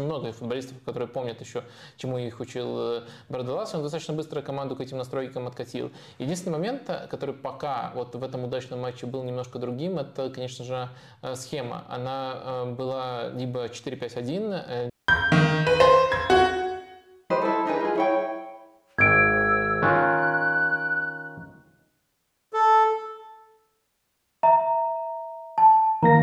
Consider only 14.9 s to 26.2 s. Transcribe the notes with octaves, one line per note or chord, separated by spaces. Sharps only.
G6
D#3
B4
C5
G#6
F#4
G4 B4 C5 D#5
E4 A4
D4 D#4 G#4 B4
F4 G#4
E4 C#5 G5
G#1 E6 G#6 D7
D#3 C#4 F4 F#6
A4
E5 A#5
A5
D#3 A#3 A#5 A#6